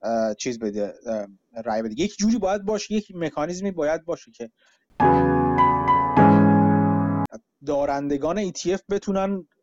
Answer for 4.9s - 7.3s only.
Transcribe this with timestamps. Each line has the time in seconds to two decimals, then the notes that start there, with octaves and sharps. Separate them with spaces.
5.00 E2 C#3 F#3 B3 G#5
5.58 B5
5.88 B5
6.17 G#2 E3 G#3 C#4 G#5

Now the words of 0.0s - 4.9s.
چیز بده رای بده. یک جوری باید باشه یک مکانیزمی باید باشه که